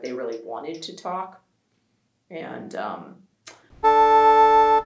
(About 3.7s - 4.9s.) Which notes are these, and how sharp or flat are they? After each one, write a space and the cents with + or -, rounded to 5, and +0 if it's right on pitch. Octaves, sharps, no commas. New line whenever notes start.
D4 +10 A4 +0